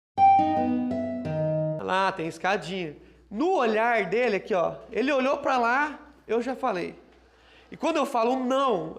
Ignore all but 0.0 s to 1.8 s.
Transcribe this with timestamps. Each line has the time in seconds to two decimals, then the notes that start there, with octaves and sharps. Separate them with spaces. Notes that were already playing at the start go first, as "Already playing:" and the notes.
0.18 G5
0.39 D#4
0.56 B3
0.91 E5
1.25 D#3